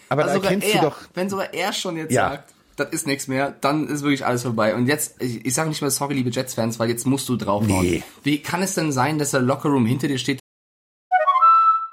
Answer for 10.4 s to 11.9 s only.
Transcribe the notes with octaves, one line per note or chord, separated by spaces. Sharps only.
F#5
D#5
C#6
C6
E6